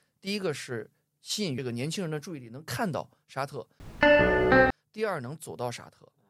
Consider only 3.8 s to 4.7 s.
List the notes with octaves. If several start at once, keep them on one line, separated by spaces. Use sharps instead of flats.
D4
B1
C4